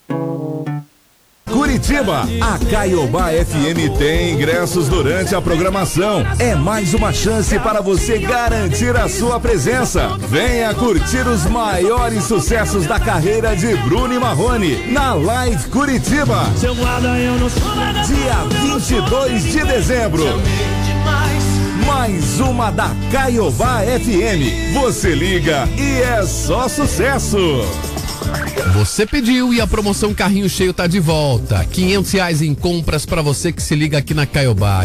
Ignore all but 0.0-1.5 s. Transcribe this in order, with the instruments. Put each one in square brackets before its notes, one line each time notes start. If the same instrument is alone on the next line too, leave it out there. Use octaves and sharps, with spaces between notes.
[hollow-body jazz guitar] C#3 [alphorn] E3
[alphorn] D#3
[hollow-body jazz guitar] D3